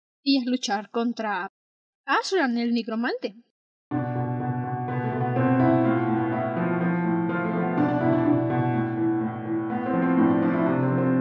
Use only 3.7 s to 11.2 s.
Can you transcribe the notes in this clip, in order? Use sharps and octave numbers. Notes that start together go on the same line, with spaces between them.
B2 D4
B2
B2
B2
B2 B3
A3
B2
B3
B2 C4
B2 E4
A2 F4
A2
B3
A2 E4
F3
F3
A2
F3 F4
A3
F3
B3
B2 D4
D4
B2 E4
D4
B2 D4
B2
A2
E3
A2
E3
A2 B3
C4
F3
C4
A2 D4
D4
F3 D4
E4
C3 D4
C4
F3
C4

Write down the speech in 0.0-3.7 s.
y a luchar contra Ashran, el nigromante.